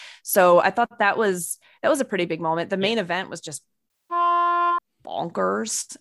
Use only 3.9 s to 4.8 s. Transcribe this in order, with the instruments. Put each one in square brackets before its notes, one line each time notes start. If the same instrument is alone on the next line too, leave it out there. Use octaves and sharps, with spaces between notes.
[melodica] F4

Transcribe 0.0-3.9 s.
So I thought that was that was a pretty big moment. The main event was just